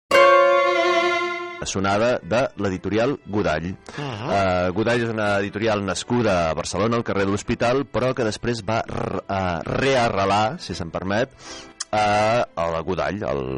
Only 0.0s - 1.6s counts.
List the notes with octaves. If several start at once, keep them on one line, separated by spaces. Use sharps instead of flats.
F4 C5 C#5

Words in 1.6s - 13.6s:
sonada, de l'editorial Godall. Uh. -huh. uh, Godall és una editorial nascuda a Barcelona, al carrer de l'Hospital, però que després va uh, rearrelar, si se'n permet, a, a la Godall, el,